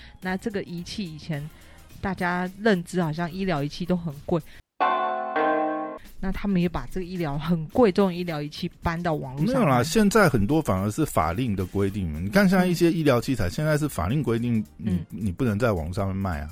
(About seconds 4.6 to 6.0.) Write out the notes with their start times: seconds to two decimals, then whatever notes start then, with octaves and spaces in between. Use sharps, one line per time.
4.80 A3 C4 F#4 A4
5.36 D#3 A3 C4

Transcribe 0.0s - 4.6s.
那这个仪器以前大家认知好像医疗仪器都很贵，